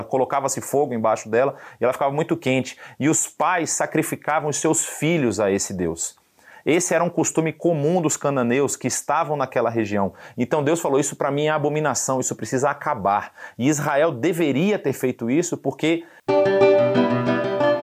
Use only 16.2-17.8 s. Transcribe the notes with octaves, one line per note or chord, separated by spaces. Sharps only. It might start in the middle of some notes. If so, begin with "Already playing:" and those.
D4 G4
G3
D4 G4
B2
G3 B3 E4
B2
G3 B3 E4
G3
D4 F4